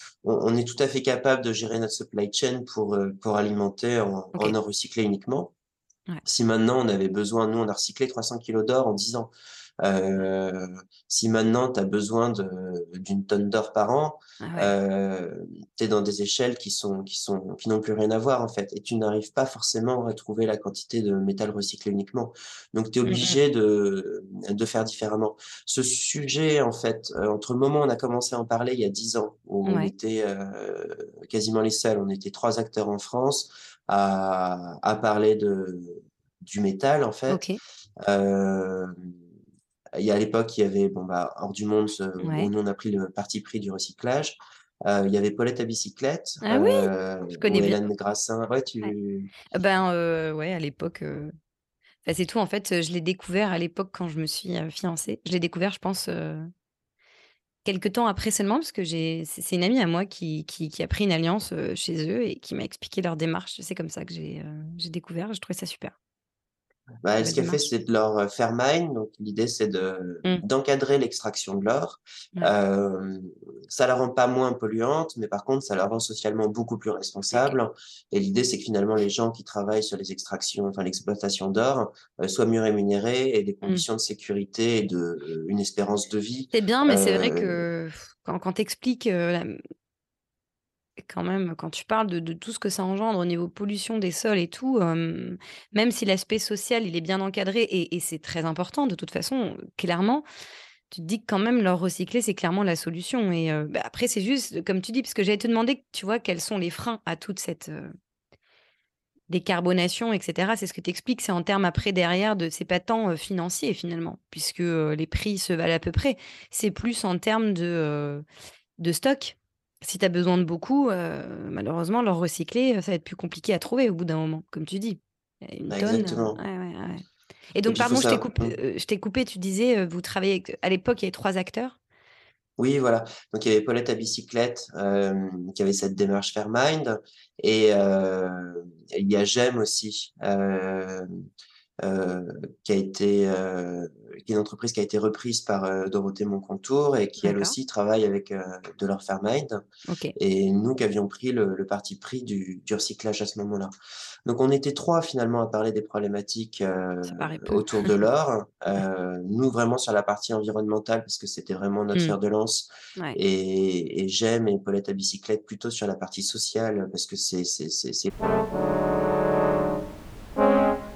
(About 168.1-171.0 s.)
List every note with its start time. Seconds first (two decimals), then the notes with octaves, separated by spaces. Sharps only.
168.21 F#2 C3 G#3 A3
168.52 D3 F#3 G#3 A3 D4 D#4
170.37 G#3 C4 C#4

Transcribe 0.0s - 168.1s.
on, on est tout à fait capable de gérer notre supply chain pour euh, pour alimenter en, Ok. en or recyclé uniquement. Ouais. Si maintenant on avait besoin, nous on a recyclé 300 kilos d'or en 10 ans. Euh, si maintenant tu as besoin d'une tonne d'or par an, Ah euh, tu es dans des échelles qui sont qui sont qui n'ont plus rien à voir en fait, et tu n'arrives pas forcément à retrouver la quantité de métal recyclé uniquement. Donc tu es obligé de de faire différemment. Ce sujet en fait, euh, entre le moment où on a commencé à en parler il y a dix ans, où on était euh, quasiment les seuls, on était trois acteurs en France à à parler de du métal en fait. Ok. Euh, il y a à l'époque, il y avait bon bah hors du monde, ce- Ouais. où nous on a pris le parti pris du recyclage. Euh, il y avait Paulette à bicyclette, Ah oui, euh, je connais bien. Hélène Grassin. Ouais, tu. Ouais. Ben euh, ouais, à l'époque. euh, enfin, c'est tout, en fait, je l'ai découvert à l'époque quand je me suis fiancée. Je l'ai découvert, je pense, quelques temps après seulement, parce que j'ai, c'est une amie à moi qui, qui, qui a pris une alliance chez eux et qui m'a expliqué leur démarche. C'est comme ça que j'ai j'ai découvert. Je trouvais ça super. Bah, ce qu'elle fait, c'est de leur euh, faire mine. Donc, l'idée, c'est de Mm. d'encadrer l'extraction de l'or. Ouais. Euh, ça la rend pas moins polluante, mais par contre, ça la rend socialement beaucoup plus responsable. Et l'idée, c'est que finalement, les gens qui travaillent sur les extractions, enfin l'exploitation d'or, euh, soient mieux rémunérés et des Mm. conditions de sécurité et de euh, une espérance de vie. C'est bien, mais c'est vrai Euh, que pff, quand, quand tu expliques quand même, quand tu parles de, tout ce que ça engendre au niveau pollution des sols et tout, euh, même si l'aspect social, il est bien encadré et, c'est très important de toute façon, clairement, tu te dis que quand même leur recycler, c'est clairement la solution. Et euh, bah, après, c'est juste, comme tu dis, parce que j'allais te demander, tu vois, quels sont les freins à toute cette euh, décarbonation, etc. C'est ce que tu expliques, c'est en termes après derrière de, c'est pas tant financier finalement, puisque les prix se valent à peu près, c'est plus en termes de, de stock. Si tu as besoin de beaucoup, euh, malheureusement, leur recycler, ça va être plus compliqué à trouver au bout d'un moment, comme tu dis. Une tonne. euh, exactement. ouais, ouais, ouais. Et donc, pardon, je t'ai ça. coupé, Mm. euh, je t'ai coupé, tu disais, euh, vous travaillez avec- à l'époque, il y avait trois acteurs. Oui, voilà. Donc, il y avait Paulette à bicyclette euh, qui avait cette démarche Fairmind. Et euh, il y a Gem aussi, euh, euh, qui a été, euh, qui est une entreprise qui a été reprise par euh, Dorothée Moncontour et qui, elle aussi, travaille avec euh, de leur Fairmind. Et nous qui avions pris le, le parti pris du, du recyclage à ce moment-là. Donc, on était trois finalement à parler des problématiques euh, autour de l'or. Nous, vraiment sur la partie environnementale, parce que c'était vraiment notre Mm. fer de lance. Ouais. Et, et j'aime et Paulette à bicyclette plutôt sur la partie sociale, parce que c'est